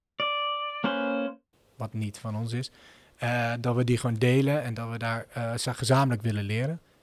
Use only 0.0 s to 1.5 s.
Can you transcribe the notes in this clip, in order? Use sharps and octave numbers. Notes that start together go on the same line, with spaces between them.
D5
A#3 C#4 B4 C5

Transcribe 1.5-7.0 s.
wat niet van ons is, eh, dat we die gewoon delen en dat we daar za- gezamenlijk willen leren.